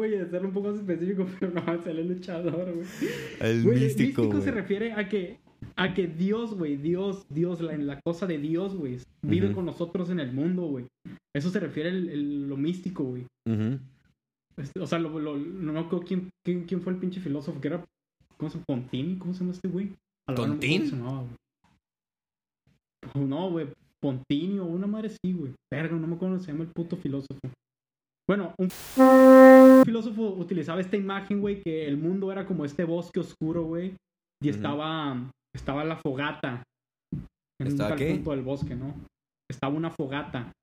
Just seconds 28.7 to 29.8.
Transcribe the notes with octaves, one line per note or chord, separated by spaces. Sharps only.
C4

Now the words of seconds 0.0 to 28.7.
güey, y hacerlo un poco más específico, pero no, el luchador, güey. El Güey, místico, místico güey. se refiere a que, a que Dios, güey, Dios, Dios, la, la cosa de Dios, güey, vive con nosotros en el mundo, güey. Eso se refiere el, el- lo místico, güey. Este, o sea, lo, lo- no me acuerdo quién, quién, quién fue el pinche filósofo que era. ¿Cómo se llama? ¿Pontini? ¿Cómo se llama este güey? Verdad no güey. Oh, No, güey. Pontini o una madre sí, güey. Verga, no me acuerdo cómo se llama el puto filósofo. Bueno, un